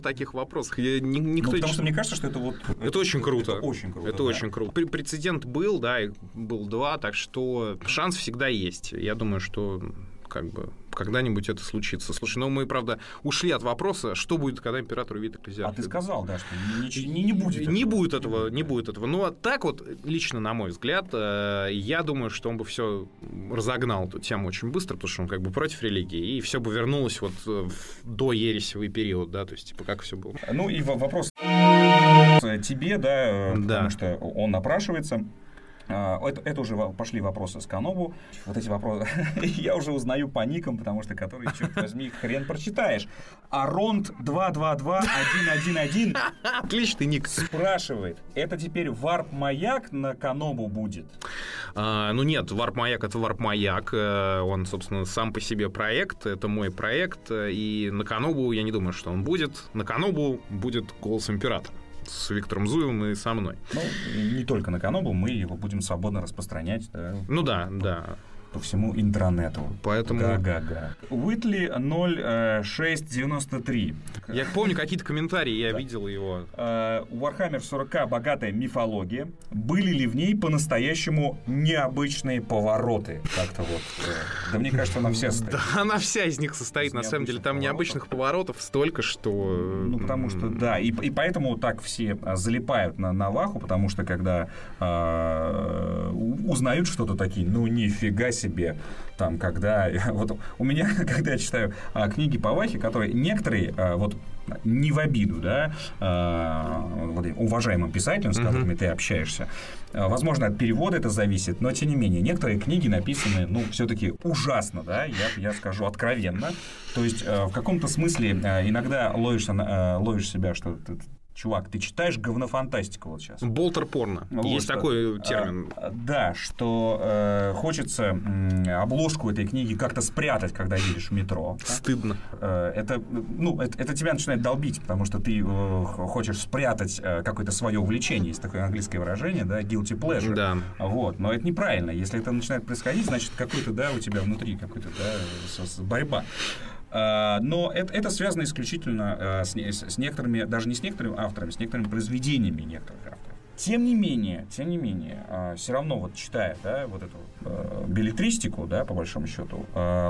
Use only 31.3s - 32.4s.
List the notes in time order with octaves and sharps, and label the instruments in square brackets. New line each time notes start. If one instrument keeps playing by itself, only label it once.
[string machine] F3 [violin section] D#4 A#4 D#5 F#5
[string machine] D#3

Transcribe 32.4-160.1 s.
тебе, да, да. потому что он напрашивается. Это, это уже пошли вопросы с Канобу. Вот эти вопросы я уже узнаю по никам, потому что которые, черт возьми, хрен прочитаешь. Аронт 222-111 Отличный ник. спрашивает, это теперь варп-маяк на Канобу будет? А, ну нет, варп-маяк– это варп-маяк. Он, собственно, сам по себе проект. Это мой проект. И на Канобу я не думаю, что он будет. На Канобу будет голос императора с Виктором Зуевым и со мной. Ну, не только на Канобу, мы его будем свободно распространять. Да? Ну да, да. По всему интернету. Поэтому... Га-га-га. Уитли 0693. Я помню какие-то комментарии, я да. видел его. У Warhammer 40 богатая мифология. Были ли в ней по-настоящему необычные повороты? Как-то вот. Да мне кажется, она вся состоит. Да, она вся из них состоит. На самом деле, там необычных поворотов столько, что... Ну, потому что, да. И, и поэтому так все залипают на Наваху, потому что когда э, узнают что-то такие, ну, нифига себе себе, там, когда... Вот у меня, когда я читаю а, книги по Вахе, которые некоторые, а, вот не в обиду, да, вот, уважаемым писателям, с которыми uh-huh. ты общаешься, а, возможно, от перевода это зависит, но тем не менее, некоторые книги написаны, ну, все-таки ужасно, да, я, я скажу откровенно. То есть, а, в каком-то смысле иногда ловишься, ловишь себя, что Чувак, ты читаешь говнофантастику вот сейчас. Болтер порно. Вот, Есть такой термин. А, да, что э, хочется э, обложку этой книги как-то спрятать, когда едешь в метро. Стыдно. Э, это, ну, это, это тебя начинает долбить, потому что ты э, хочешь спрятать э, какое-то свое увлечение. Есть такое английское выражение, да, guilty pleasure. Да. Вот, но это неправильно. Если это начинает происходить, значит, какой-то, да, у тебя внутри какой-то, да, борьба. Но это, это связано исключительно с, с некоторыми, даже не с некоторыми авторами, с некоторыми произведениями некоторых авторов. Тем не менее, тем не менее, все равно вот читая, да, вот эту э, беллетристику, да, по большому счету, э,